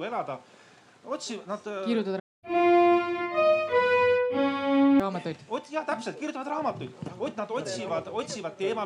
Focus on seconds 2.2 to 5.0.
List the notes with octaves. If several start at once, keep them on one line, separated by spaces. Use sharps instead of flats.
F4
D#5
B4
C#4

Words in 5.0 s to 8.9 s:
raamatuid. jah, täpselt, kirjutavad raamatuid. Nad otsivad, otsivad teema,